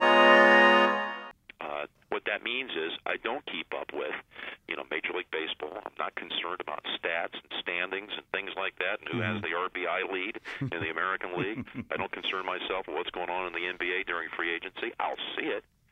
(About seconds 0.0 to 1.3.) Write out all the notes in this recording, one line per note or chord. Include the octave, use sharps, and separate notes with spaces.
G#3 B3 F4 C#5 D#5 A#5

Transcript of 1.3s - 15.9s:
Uh, what that means is I don't keep up with, you know, Major League Baseball. I'm not concerned about stats and standings and things like that, and who has the RBI lead in the American League. I don't concern myself with what's going on in the NBA during free agency. I'll see it,